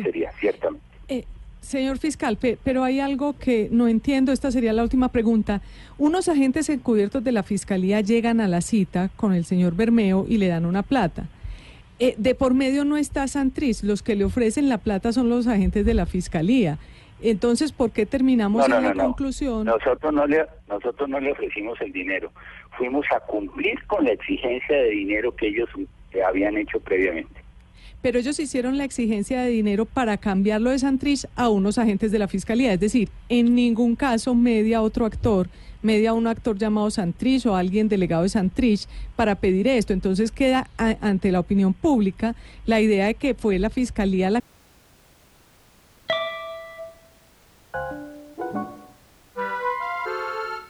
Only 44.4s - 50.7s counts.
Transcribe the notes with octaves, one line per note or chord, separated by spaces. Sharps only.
E5 D6
C#2 C5 F5 G5 G#5 F#6
D4
E4 F4 G#4 A#4 B4 F#5
A#2 G#3 C#4 D4 F#5 C#6
G3 B4
B5 C6
F5
F#4 G#4 A4 C5 F6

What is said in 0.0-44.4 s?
sería, ciertamente. Eh, señor fiscal, pe- pero hay algo que no entiendo, esta sería la última pregunta. Unos agentes encubiertos de la fiscalía llegan a la cita con el señor Bermeo y le dan una plata. Eh, de por medio no está Santriz, los que le ofrecen la plata son los agentes de la fiscalía. Entonces, ¿por qué terminamos en la conclusión? Nosotros no le nosotros no le ofrecimos el dinero. Fuimos a cumplir con la exigencia de dinero que ellos eh, habían hecho previamente. Pero ellos hicieron la exigencia de dinero para cambiarlo de Santrich a unos agentes de la fiscalía. Es decir, en ningún caso media otro actor, media un actor llamado Santrich o alguien delegado de Santrich para pedir esto. Entonces queda a- ante la opinión pública la idea de que fue la fiscalía la